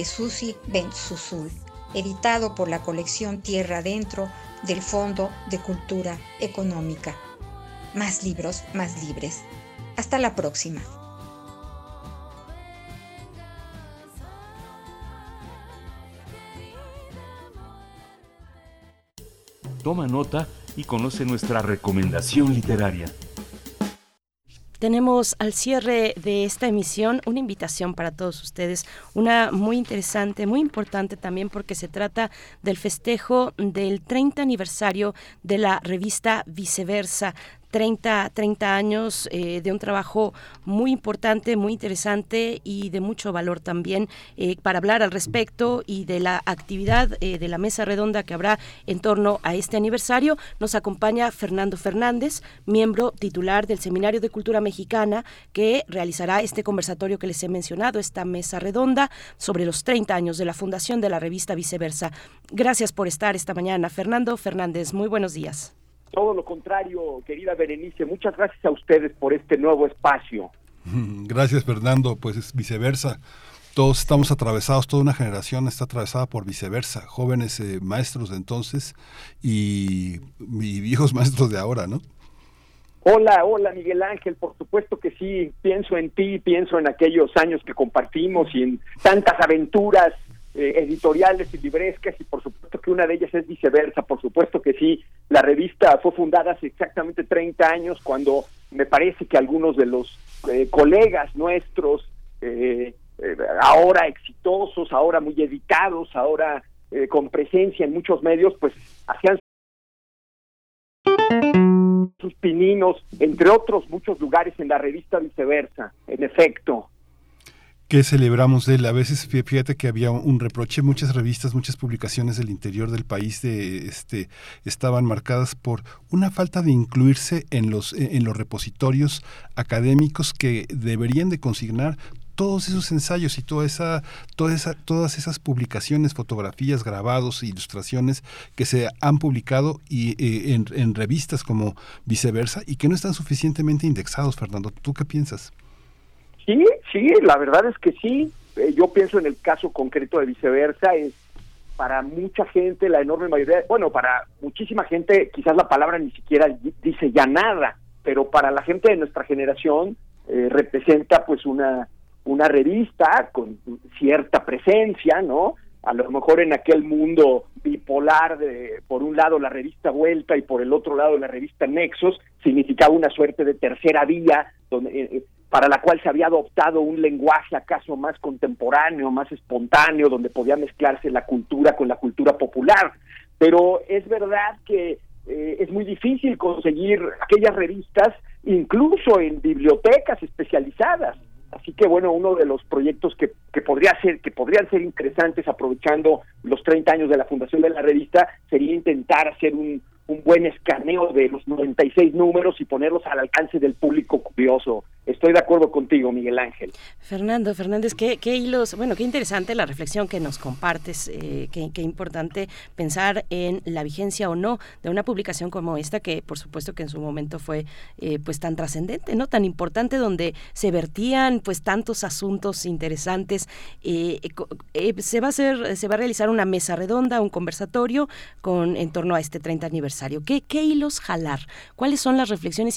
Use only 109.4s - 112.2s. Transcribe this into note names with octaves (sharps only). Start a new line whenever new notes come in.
G4
A4
A#3
D4
F#3